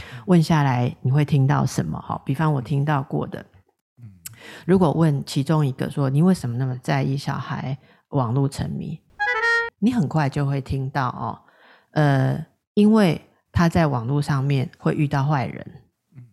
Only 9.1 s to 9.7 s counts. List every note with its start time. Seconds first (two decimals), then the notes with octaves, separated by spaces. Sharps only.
9.20 G#5
9.27 B4
9.34 A4
9.41 A#4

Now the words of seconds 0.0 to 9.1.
问下来你会听到什么？好，比方我听到过的，如果问其中一个说，你为什么那么在意小孩网络沉迷？